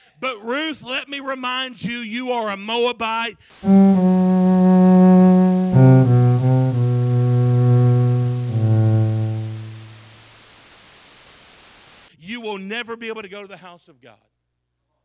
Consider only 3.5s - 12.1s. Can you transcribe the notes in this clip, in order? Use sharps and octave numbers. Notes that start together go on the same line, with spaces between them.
G3
F#3
C3
B2
C3
B2
A2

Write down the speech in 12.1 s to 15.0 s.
You will never be able to go to the house of God.